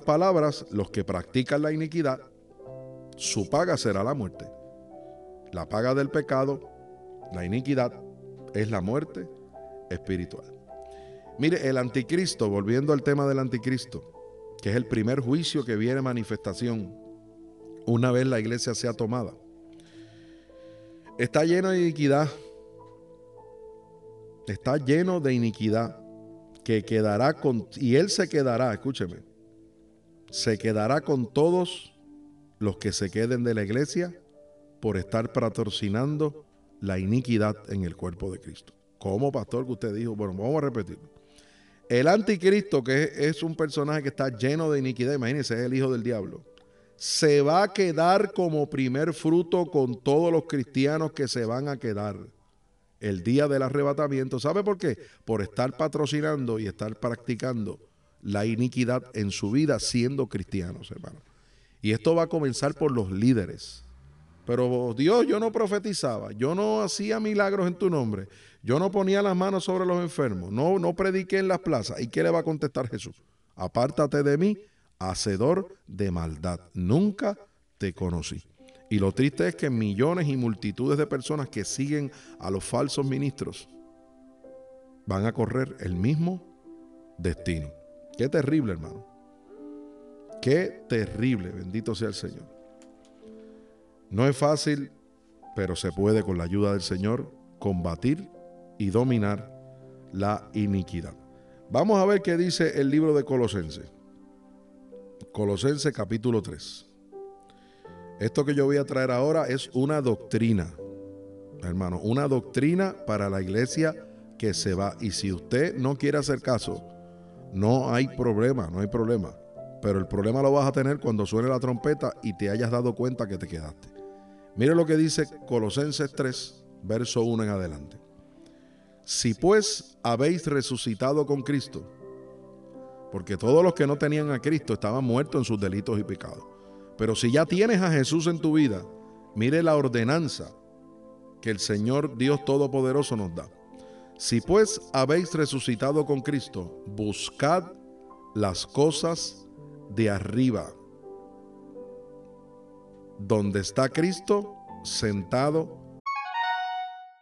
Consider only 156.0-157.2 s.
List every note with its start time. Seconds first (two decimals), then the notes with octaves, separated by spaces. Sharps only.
156.06 C#6
156.15 G#5
156.25 F#5
156.34 A#5
156.43 F#5